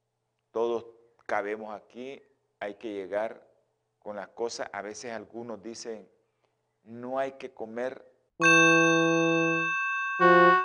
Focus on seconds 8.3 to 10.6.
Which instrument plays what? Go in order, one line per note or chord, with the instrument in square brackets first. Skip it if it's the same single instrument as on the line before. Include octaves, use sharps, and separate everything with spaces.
[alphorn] E3 [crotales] C#6 G6 E7
[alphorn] F3 [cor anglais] F#4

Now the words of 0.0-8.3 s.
Todos cabemos aquí, hay que llegar con las cosas. A veces algunos dicen, no hay que comer